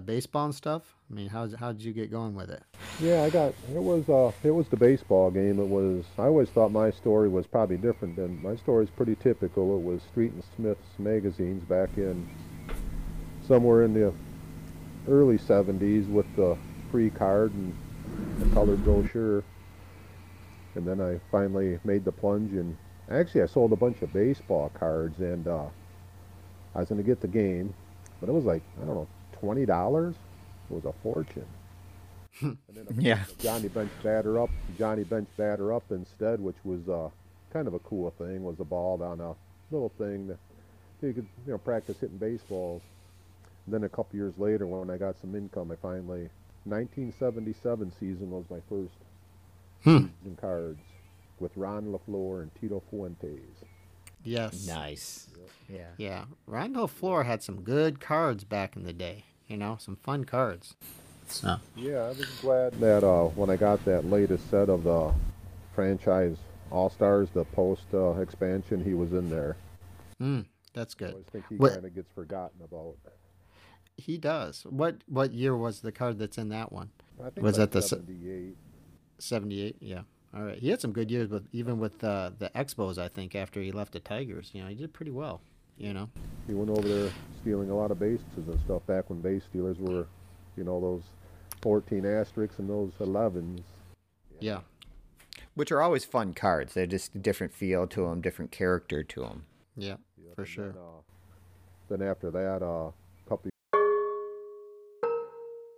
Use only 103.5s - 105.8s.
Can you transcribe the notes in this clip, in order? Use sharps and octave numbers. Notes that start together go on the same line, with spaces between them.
G#4 D#5 C#6
A#4 A#5